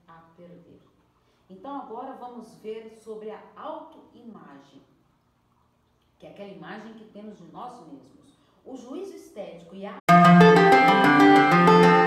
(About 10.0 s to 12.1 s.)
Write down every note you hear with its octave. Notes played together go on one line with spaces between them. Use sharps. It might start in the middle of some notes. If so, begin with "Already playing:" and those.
F3
F3
A4
G4
C4
G3
D3
G4
C4
F3
A4
C4